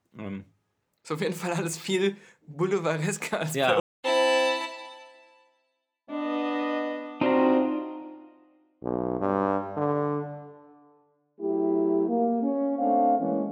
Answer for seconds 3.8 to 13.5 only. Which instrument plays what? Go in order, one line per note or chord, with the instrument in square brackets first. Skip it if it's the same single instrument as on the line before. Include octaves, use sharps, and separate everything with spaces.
[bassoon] C4 [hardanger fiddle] E4 A5
[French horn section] B3 D#5 [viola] D4
[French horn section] C3 F#4 [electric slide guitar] C4 D4 [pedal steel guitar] D#4 F4 A#5
[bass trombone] B1
G2
D3
[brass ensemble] F#3 A3 E4 G4
A#3
C#4
A3 C4 D4 F5
E3 G#3 A#3 C#4